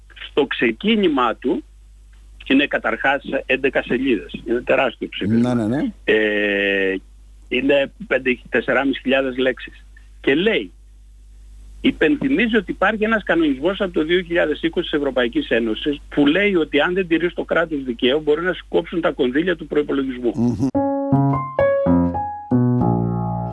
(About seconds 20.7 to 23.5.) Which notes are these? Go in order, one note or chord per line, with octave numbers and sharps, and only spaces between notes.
C#4
C#3
C6
C#5
F2
G#5
B2
A#1